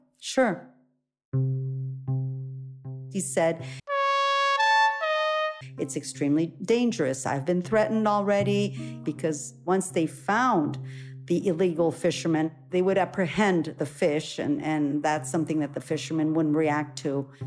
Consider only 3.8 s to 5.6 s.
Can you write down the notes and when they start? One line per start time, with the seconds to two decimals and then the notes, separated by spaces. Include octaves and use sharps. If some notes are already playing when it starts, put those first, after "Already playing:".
3.90 C#5
4.58 A5
5.02 D#5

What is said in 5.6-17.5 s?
it's extremely dangerous. I've been threatened already because once they found the illegal fishermen, they would apprehend the fish, and, and that's something that the fishermen wouldn't react to